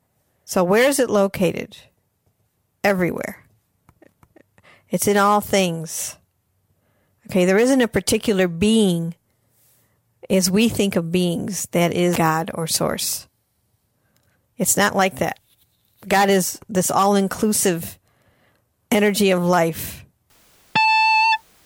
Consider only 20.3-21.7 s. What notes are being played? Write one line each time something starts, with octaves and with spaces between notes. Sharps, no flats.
A5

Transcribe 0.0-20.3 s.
So where is it located? everywhere. It's in all things. Okay, there isn't a particular being as we think of beings that is God or source. It's not like that. God is this all inclusive energy of life